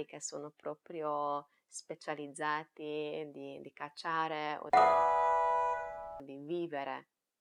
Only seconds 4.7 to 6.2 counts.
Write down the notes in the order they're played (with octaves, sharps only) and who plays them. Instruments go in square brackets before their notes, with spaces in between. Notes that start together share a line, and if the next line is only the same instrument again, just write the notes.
[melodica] B4 [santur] D5 E5 G#5 [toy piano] F#5 D#6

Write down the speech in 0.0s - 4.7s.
che sono proprio specializzati di, di cacciare o